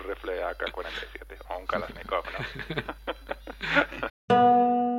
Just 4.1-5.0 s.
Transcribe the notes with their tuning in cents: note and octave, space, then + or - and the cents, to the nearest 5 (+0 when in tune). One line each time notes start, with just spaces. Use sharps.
B3 -25